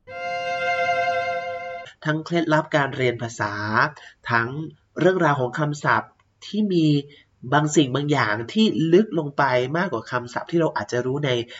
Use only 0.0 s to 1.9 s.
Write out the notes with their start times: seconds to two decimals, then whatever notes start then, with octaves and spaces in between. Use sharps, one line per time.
0.11 C5 F5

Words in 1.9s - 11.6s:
ทั้งเคล็ดลับการเรียนภาษาทั้งเรื่องราวของคำศัพท์ที่มีบางสิ่งบางอย่างที่ลึกลงไปมากกว่าคำศัพท์ที่เราอาจจะรู้ใน